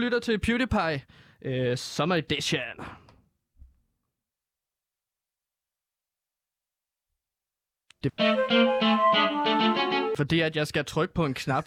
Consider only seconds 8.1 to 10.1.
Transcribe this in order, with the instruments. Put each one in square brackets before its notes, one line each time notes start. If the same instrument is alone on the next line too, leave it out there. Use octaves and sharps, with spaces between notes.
[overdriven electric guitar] A3 [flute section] D#5
[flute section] C5
[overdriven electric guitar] A#3 [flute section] C5
[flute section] G#5
[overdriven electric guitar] A3 [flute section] C6
[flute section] E5
[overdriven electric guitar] G#3 [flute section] D4
[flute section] D4
[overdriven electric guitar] A3 [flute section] A4
[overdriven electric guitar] A3 [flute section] F4
[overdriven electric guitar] C#4 [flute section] F#4
[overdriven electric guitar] C#4 [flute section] A4